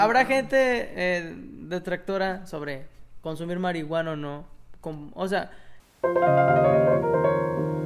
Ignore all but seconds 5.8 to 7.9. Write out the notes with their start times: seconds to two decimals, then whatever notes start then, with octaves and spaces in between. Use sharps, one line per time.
6.03 F3 C5
6.15 C5
6.22 F5
6.26 C#3 D#5
6.37 F5
6.47 D#2 F5
6.56 D#5
6.64 C#5
6.70 D#2 D#5
6.87 C5
6.91 F2 C#5
7.02 A#4
7.13 D#3 C5
7.24 C#5
7.35 F2
7.57 D#3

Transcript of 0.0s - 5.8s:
habrá no- gente eh, detractora sobre consumir marihuana o no. Con- o sea,